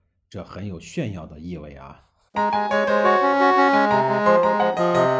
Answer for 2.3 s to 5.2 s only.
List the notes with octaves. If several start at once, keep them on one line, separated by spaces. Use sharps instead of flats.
G#3 A#5
G#3 G#5
G#3 C#5
G#3 C5
F#4 C#5
C#4
F#4
C#4
G#3 G#5
C3 A#5
G#3
F3 C6
G#3 A#5
F3 F#5
F3 D#5
C3 D#5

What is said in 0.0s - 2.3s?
这很有炫耀的意味啊！